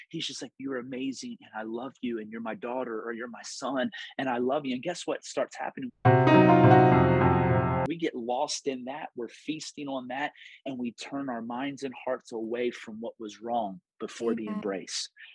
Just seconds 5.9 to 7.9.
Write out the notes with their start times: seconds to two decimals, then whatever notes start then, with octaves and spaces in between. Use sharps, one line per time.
6.05 C3 F#4
6.27 D#4
6.34 F#3
6.49 F4
6.64 C3
6.71 F#4
6.92 F2
7.21 F2
7.50 C3